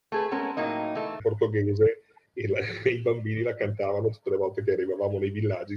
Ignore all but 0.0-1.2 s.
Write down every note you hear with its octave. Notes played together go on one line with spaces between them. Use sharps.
A3 G#4 B4
G#3 A3 B3 C#4 A#4
A2 F#3 A#3 D#4
E3 A3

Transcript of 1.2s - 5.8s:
portoghese e, la- i bambini la cantavano tutte le volte che arrivavamo nei villaggi,